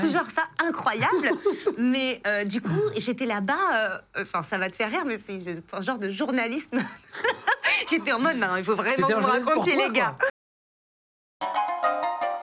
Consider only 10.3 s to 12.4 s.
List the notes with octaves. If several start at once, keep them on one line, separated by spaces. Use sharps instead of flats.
F#3 G3 A3 F#4
A3 F#5 G#5 C6
F4
D3 C4 D#5 F5
F4 A#5
F4 G4 D5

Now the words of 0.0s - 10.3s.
toujours ça incroyable. mais euh, du coup, j'étais là-bas. Enfin, ça va te faire rire, mais c'est un genre de journalisme. j'étais en mode, non, il faut vraiment vous toi, les gars.